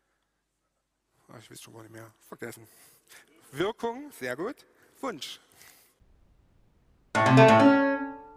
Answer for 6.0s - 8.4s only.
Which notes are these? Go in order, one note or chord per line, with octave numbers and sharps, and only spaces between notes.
A2
C3
A3
A2
C#4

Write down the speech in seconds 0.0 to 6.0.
Ach, ich weiß schon gar nicht mehr. Vergessen. Wirkung, sehr gut. Wunsch.